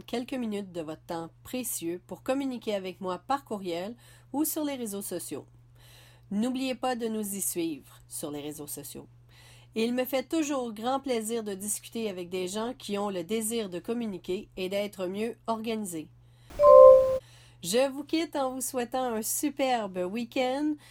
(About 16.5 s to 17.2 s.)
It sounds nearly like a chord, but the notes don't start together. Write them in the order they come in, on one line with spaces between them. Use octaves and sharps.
D5 C6 C5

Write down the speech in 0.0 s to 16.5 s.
quelques minutes de votre temps précieux pour communiquer avec moi par courriel ou sur les réseaux sociaux. N'oubliez pas de nous y suivre sur les réseaux sociaux il me fait toujours grand plaisir de discuter avec des gens qui ont le désir de communiquer et d'être mieux organisés.